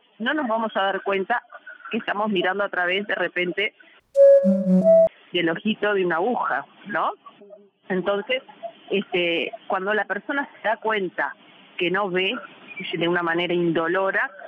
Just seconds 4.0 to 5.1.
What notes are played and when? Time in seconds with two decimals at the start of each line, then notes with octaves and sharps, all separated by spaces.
4.17 C#5
4.44 G3
4.65 F#3
4.84 E5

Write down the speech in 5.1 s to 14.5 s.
del ojito de una aguja, ¿no? Entonces, este, cuando la persona se da cuenta que no ve de una manera indolora,